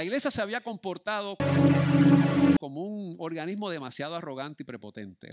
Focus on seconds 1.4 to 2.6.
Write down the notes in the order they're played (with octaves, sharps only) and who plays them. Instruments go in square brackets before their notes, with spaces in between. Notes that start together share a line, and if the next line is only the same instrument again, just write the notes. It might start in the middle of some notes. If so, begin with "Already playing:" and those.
Already playing: [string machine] F#2 C#3 E3 C#4 D4
D4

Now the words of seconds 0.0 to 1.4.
iglesia se había comportado